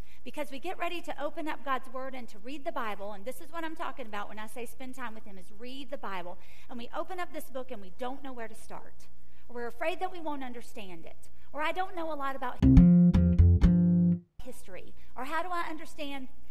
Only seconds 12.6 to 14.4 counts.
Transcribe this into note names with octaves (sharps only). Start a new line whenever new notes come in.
C2
F3
E2 F3
F2
G2 F3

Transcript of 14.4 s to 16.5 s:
history, or how do I understand